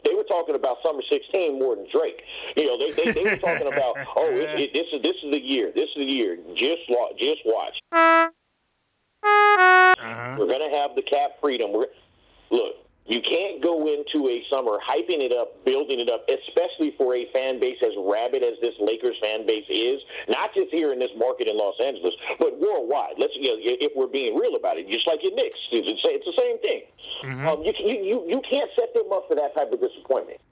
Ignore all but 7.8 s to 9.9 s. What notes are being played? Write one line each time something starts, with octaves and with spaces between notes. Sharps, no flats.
E4
G#4
F#4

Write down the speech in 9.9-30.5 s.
Uh-huh. We're gonna have the cap freedom. We're look. You can't go into a summer hyping it up, building it up, especially for a fan base as rabid as this Lakers fan base is, not just here in this market in Los Angeles, but worldwide. Let's, you know, if we're being real about it, just like your Knicks, it's, it's the same thing. Mm-hmm. Um, you, you, you can't set them up for that type of disappointment.